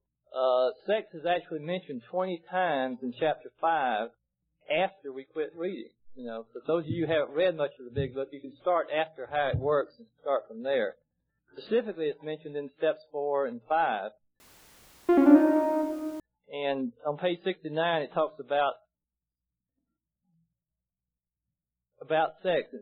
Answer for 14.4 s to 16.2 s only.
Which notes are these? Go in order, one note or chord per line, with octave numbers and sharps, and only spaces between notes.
F4
C#4
D4
D#4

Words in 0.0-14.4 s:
Uh, sex is actually mentioned 20 times in chapter 5 after we quit reading. You know, for those of you who haven't read much of the big book, you can start after how it works and start from there. Specifically, it's mentioned in steps four and five.